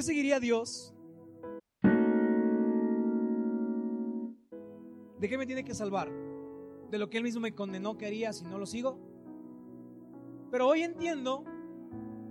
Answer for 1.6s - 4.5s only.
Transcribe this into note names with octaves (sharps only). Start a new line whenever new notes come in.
A3 A#3 C#4 D#4 F#4 A4